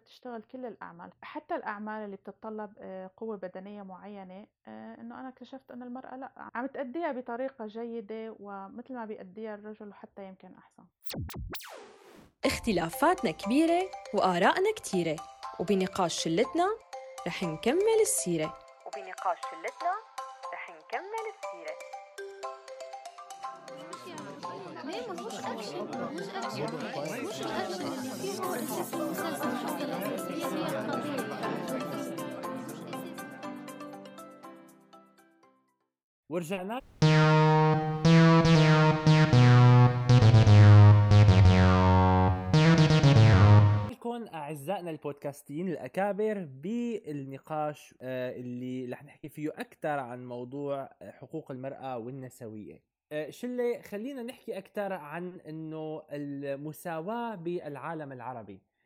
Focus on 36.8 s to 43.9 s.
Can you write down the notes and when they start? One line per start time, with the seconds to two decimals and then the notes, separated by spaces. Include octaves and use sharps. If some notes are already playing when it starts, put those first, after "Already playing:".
37.02 D#3
38.05 E3
38.45 E3
38.55 D#3
39.07 D#3
39.33 B2
40.09 B2
40.22 A2
40.34 A2
40.47 G#2
41.11 G#2
41.28 F#2
41.45 F#2
42.54 D#3
42.65 E3
42.78 D#3
42.90 D#3
43.03 C#3
43.16 A2
43.33 F#2
43.41 G#2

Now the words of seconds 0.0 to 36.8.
تشتغل كل الأعمال. حتى الأعمال اللي بتتطلب آه، قوة بدنية معينة آه، إنه أنا اكتشفت إنه المرأة لا عم تأديها بطريقة جيدة ومثل ما بيأديها الرجل وحتى يمكن أحسن. اختلافاتنا كبيرة وآرائنا كتيرة وبنقاش شلتنا رح نكمل السيرة. وبنقاش شلتنا رح نكمل السيرة. ورجعنا